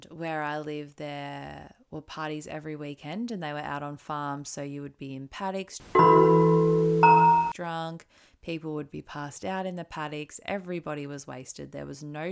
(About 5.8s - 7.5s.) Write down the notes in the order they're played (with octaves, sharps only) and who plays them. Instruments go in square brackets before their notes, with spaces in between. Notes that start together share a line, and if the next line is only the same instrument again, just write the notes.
[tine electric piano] E3 A4 [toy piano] F#4 B5
[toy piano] A#5